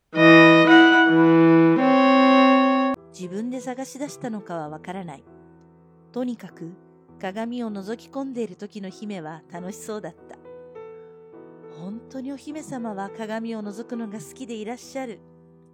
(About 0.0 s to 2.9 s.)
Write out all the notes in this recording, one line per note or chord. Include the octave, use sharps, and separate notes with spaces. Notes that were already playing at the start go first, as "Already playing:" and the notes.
E3 D#5
E4 F#5
E3
C4 C#5